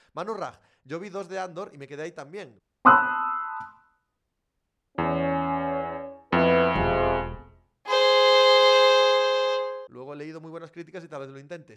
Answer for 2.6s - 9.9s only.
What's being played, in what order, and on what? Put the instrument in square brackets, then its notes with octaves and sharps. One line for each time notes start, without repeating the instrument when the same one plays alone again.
[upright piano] A5 B5 C6 D#6 E6 F#6
[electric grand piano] E2 [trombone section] C#4
[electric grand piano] F2 [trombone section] B3 E4 B4
[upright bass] E1 [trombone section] C3 F4 G#4
[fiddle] G#4 C5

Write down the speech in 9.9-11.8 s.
Luego he leído muy buenas críticas y tal vez lo intente.